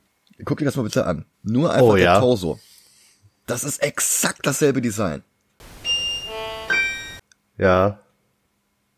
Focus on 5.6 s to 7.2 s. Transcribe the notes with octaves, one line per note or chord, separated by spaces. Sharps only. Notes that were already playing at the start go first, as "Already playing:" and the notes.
F7
A3
G6 A#6 D7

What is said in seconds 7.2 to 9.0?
Ja.